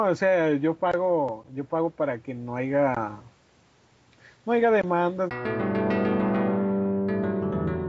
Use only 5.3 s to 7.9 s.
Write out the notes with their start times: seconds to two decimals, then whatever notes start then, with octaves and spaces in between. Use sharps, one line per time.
5.31 B2 B3
5.45 A2 A3
5.60 G2 G3
5.75 A2 A3
5.89 B2 B3
6.04 A2 A3
6.19 G2 G3
6.34 G2 G3
7.08 A2 A3
7.23 F#2 F#3
7.42 D3
7.52 E2 E3
7.67 F#3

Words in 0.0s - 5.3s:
o sea, yo pago, yo pago para que no haya, no haya demandas